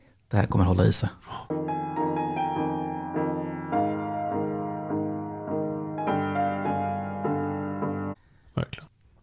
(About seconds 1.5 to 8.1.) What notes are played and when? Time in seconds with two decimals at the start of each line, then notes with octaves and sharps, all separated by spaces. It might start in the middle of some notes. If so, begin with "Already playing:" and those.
Already playing: F2 D#3
1.68 G#5
1.96 F2 D#3 A#5
2.16 G#5
2.36 G5
2.56 F2 D#3
3.14 F2 D#3
3.72 G#2 D#3 F5
4.31 G#2 D#3
4.90 G#2 D#3
5.47 G#2 D#3
5.98 G#5
6.07 G2 D3 G5
6.35 F5
6.65 G2 D3 G#5
7.24 G2 D3
7.82 G2 D3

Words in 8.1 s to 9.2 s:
Verkligen.